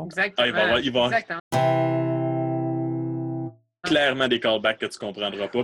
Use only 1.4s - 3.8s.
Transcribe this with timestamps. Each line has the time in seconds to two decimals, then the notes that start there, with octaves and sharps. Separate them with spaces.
1.52 C3 E3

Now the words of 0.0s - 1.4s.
Exactement. Ah, il va y avoir, il va y avoir Exactement.